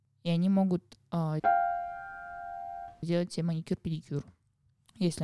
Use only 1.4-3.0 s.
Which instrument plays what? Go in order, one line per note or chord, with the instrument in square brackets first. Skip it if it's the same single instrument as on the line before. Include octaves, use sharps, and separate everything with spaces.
[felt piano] F5 G5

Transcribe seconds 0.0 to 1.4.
и они могут а,